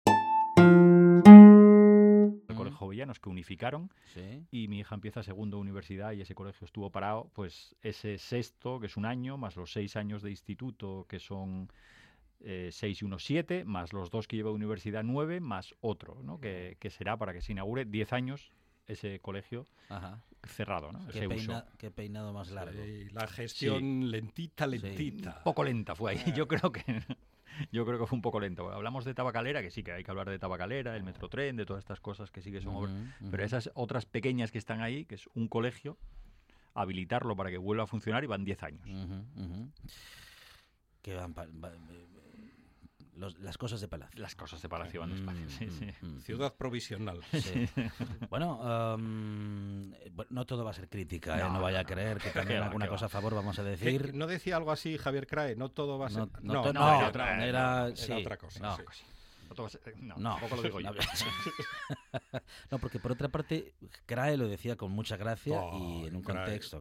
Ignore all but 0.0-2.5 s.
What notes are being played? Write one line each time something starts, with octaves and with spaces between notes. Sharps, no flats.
A5
F3
G#3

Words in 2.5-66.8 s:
el. Colegio Jovellanos, que unificaron, Sí. y mi hija empieza segundo de universidad y ese colegio estuvo parado, pues ese sexto, que es un año, más los seis años de instituto, que son eh, seis y unos siete, más los dos que lleva de universidad nueve, más otro, ¿no? que, que será para que se inaugure diez años ese colegio Ajá. cerrado, ¿no? Qué, ese uso. peina- qué peinado más largo. La gestión lentita, lentita. Un poco lenta fue ahí. Yo creo que yo creo que fue un poco lento. Hablamos de tabacalera, que sí que hay que hablar de tabacalera, el metrotren, de todas estas cosas que sí que son obras. Pero esas otras pequeñas que están ahí, que es un colegio, habilitarlo para que vuelva a funcionar y van 10 años. Que van pa- va- eh, los- las cosas de palacio. Las cosas de Palacio van despacio. Sí, sí. Mm, mm, Ciudad provisional. Sí. Bueno, eh, bueno, no todo va a ser crítica, ¿eh? no, No, vaya a creer que también alguna cosa va. a favor vamos a ¿Qué- decir. ¿No decía algo así Javier Crae? No todo va a ser... No, no, no, no, era otra- era, era sí, otra cosa, no. sí. No, tampoco lo digo yo. porque por otra parte, Crae lo decía con mucha gracia Oh, y en un Crae, contexto.